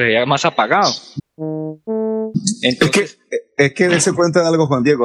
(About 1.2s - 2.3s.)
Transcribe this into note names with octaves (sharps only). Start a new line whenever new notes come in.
D#3
A3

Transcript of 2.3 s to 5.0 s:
Entonces, es que, es que dése cuenta de algo, Juan Diego.